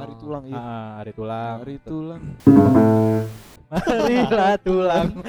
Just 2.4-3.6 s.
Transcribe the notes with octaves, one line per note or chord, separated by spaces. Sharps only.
C#3
G2
C3
A2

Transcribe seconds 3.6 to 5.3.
marilah tulang